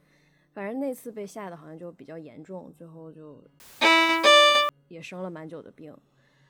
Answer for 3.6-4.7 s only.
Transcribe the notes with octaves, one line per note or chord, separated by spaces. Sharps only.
E4
D5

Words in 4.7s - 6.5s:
也生了蛮久的病。